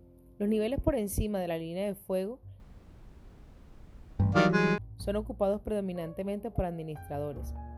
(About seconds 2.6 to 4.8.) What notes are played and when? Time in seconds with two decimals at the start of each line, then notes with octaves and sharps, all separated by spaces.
4.20 A1 G2
4.35 D#3 E3 F#3 G3 D5 F5
4.52 G#3